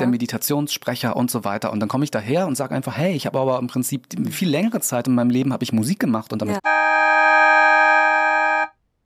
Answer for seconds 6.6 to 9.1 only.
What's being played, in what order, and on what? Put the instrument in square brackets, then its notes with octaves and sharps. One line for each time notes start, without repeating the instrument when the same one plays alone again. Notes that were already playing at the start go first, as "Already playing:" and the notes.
[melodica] D#4 G5 G#5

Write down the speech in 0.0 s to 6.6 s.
der Meditationssprecher und so weiter. Und dann komme ich daher und sage einfach, hey, ich habe aber im Prinzip viel längere Zeit in meinem Leben habe ich Musik gemacht und damit Ja.